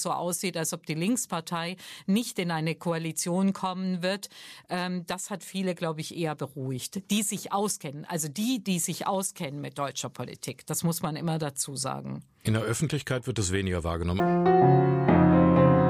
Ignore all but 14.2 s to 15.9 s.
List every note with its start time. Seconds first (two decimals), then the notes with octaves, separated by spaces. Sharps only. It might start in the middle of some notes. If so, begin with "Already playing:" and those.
Already playing: F3 F4
14.46 F#4
14.61 C#3
15.08 F2 D#4
15.33 C4
15.56 C#3 C4